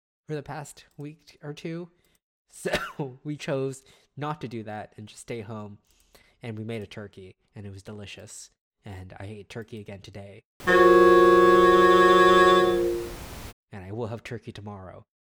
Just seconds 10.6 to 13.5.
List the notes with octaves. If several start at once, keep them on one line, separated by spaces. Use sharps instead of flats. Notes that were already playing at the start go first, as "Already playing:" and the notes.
F#3 F4 A#4 C5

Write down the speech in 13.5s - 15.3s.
and I will have turkey tomorrow.